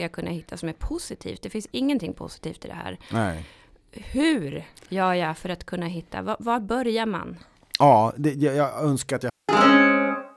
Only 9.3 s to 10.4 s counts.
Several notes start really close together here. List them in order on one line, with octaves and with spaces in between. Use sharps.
G#4 G#3 C4 C#4